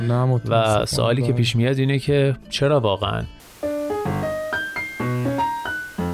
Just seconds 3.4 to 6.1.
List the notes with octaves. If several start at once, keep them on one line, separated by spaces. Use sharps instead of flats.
D4
G#4
G1
D#5
G6
C7
B2
C#4
A#5
F#6
F2